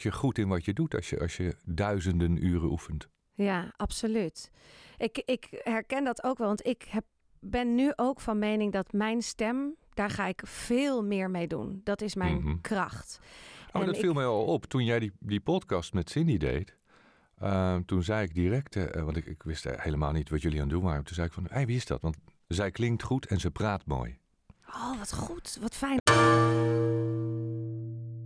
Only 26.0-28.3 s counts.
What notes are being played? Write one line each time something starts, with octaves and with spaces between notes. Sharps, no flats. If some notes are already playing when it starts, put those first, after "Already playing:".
A#2 A#3 E4 A#4